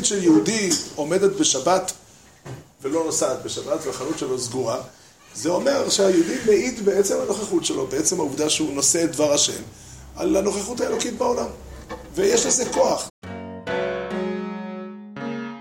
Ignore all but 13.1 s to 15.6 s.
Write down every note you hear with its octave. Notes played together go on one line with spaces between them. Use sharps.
F#2 A#3
C#2 F#3 B4 C#5 E5 A5
F#3 G#3
C#3 A#3